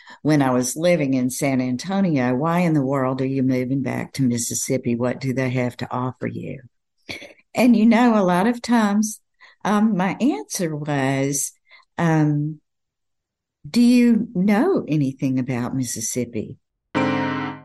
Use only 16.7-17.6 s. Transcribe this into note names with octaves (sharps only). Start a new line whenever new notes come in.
G#2 D3 C4 A#5 D7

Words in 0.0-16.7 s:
when I was living in San Antonio, why in the world are you moving back to Mississippi? What do they have to offer you? And you know, a lot of times, um, my answer was, um, do you know anything about Mississippi?